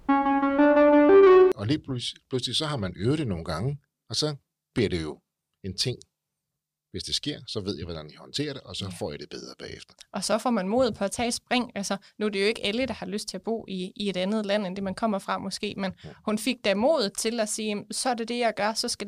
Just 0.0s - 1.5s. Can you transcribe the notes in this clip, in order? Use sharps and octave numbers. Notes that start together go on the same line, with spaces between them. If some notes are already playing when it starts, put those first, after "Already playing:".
C#4
C#4
C#4
D4
D4
D4
G4
G4
F#4